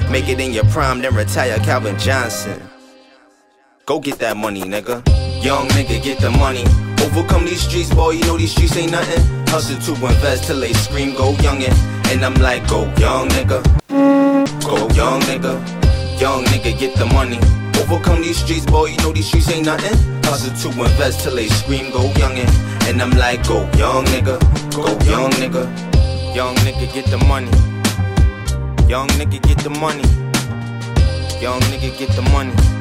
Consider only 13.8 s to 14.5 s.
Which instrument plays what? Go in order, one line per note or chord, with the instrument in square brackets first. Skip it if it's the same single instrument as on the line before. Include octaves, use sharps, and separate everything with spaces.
[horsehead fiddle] C#4